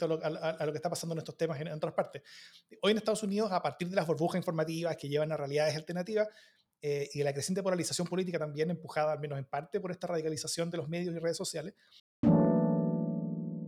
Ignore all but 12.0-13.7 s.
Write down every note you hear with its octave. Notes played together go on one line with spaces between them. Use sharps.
E3 F#3 A3 A#3 C#4 D4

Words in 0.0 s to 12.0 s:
a lo, a lo, que está pasando en estos temas en, en otras partes. Hoy en Estados Unidos, a partir de las burbujas informativas que llevan a realidades alternativas, eh, y la creciente polarización política también empujada, al menos en parte, por esta radicalización de los medios y redes sociales,